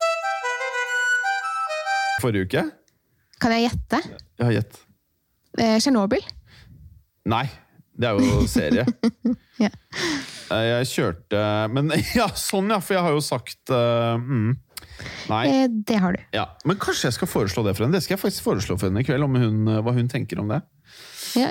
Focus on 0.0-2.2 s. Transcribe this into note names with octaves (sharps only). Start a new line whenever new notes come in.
E5
G5
B4
C5
B4
F#6
G5
E6
D#5
G5